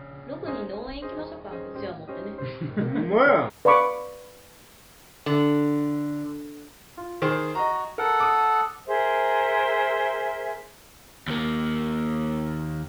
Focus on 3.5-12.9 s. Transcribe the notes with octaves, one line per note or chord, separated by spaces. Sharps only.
B4 D5 F5 B5 C#6 D6
D3
F4
D#3 G#4 C5
F#4 D#5 A#5
A4 A#4 F#5
D6 D#6
G#4 A#4 C5 E5
D#2 A#3